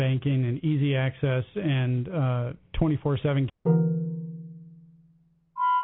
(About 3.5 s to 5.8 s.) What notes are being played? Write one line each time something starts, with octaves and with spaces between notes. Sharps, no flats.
D3 E3 A#4
B5 C6 F6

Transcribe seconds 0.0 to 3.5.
banking and easy access and uh, 24/7